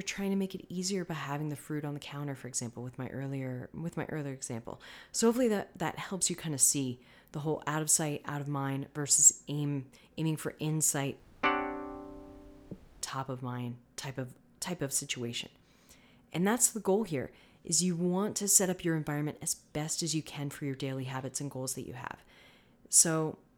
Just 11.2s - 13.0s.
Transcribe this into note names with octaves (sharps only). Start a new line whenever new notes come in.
C4 D4 G4 C#5 D5 F#5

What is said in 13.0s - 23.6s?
top of mind type of type of situation. And that's the goal here is you want to set up your environment as best as you can for your daily habits and goals that you have. So